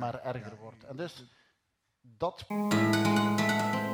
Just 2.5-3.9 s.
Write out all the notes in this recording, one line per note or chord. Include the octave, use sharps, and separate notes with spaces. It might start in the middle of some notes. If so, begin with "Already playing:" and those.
Already playing: G#3
A2 E5
F#5
G#3
F#5
A3 E5
F#5
E5
C4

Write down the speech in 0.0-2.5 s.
maar erger wordt. En dus dat